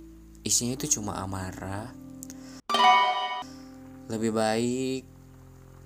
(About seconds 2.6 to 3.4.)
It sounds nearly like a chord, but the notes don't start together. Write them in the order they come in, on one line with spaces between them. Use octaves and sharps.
D6 D#5 B5 F#5